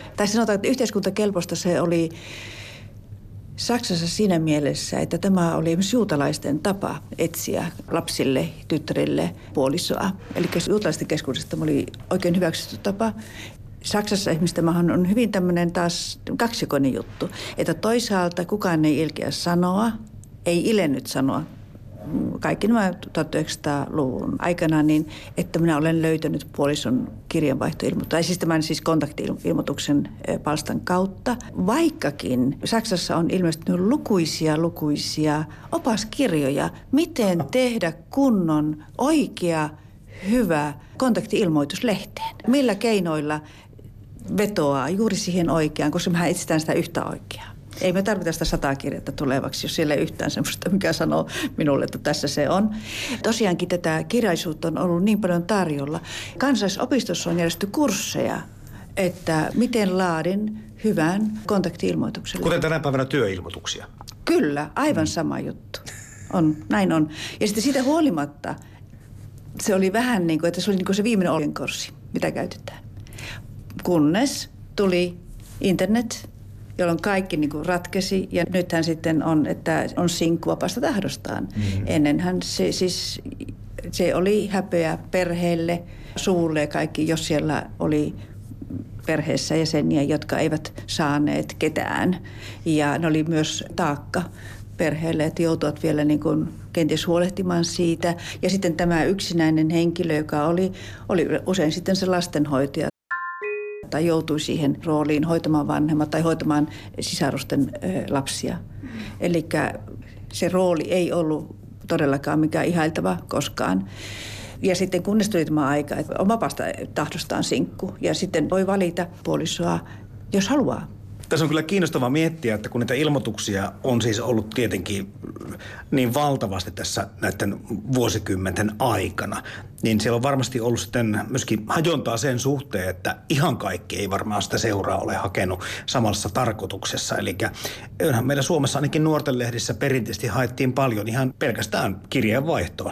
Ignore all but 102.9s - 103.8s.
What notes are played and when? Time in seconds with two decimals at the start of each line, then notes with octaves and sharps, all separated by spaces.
103.11 C6 F6 G6 A6
103.42 G#4 B6 D#7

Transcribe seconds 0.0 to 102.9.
Tai sanotaan, että yhteiskuntakelpoista se oli Saksassa siinä mielessä, että tämä oli esimerkiksi juutalaisten tapa etsiä lapsille, tyttärille puolisoa. Eli juutalaisten keskuudessa tämä oli oikein hyväksytty tapa. Saksassa esimerkiksi tämähän on hyvin tämmöinen taas kaksikoinen juttu, että toisaalta kukaan ei ilkeä sanoa, ei ilennyt sanoa kaikki nämä 1900-luvun aikana, niin että minä olen löytänyt puolison kirjanvaihtoilmoituksen, tai siis tämän siis kontaktiilmoituksen palstan kautta. Vaikkakin Saksassa on ilmestynyt lukuisia lukuisia opaskirjoja, miten tehdä kunnon oikea hyvä kontaktiilmoitus lehteen. Millä keinoilla vetoaa juuri siihen oikeaan, koska mehän etsitään sitä yhtä oikeaa. Ei me tarvita sitä sataa kirjettä tulevaksi, jos siellä ei yhtään semmoista, mikä sanoo minulle, että tässä se on. Tosiaankin tätä kirjallisuutta on ollut niin paljon tarjolla. Kansallisopistossa on järjestetty kursseja, että miten laadin hyvän kontaktiilmoituksen. Kuten tänä päivänä työilmoituksia. Kyllä, aivan sama juttu. On, näin on. Ja sitten siitä huolimatta se oli vähän niin kuin, että se oli niin kuin se viimeinen oljenkorssi, mitä käytetään. Kunnes tuli internet, jolloin kaikki niin kuin ratkesi. Ja nythän sitten on, että on sinkku vapaasta tahdostaan. Mm-hmm. Ennenhän se siis se oli häpeä perheelle, suulle ja kaikki, jos siellä oli perheessä jäseniä, jotka eivät saaneet ketään. Ja ne oli myös taakka perheelle, että joutuvat vielä niin kuin kenties huolehtimaan siitä. Ja sitten tämä yksinäinen henkilö, joka oli, oli usein sitten se lastenhoitaja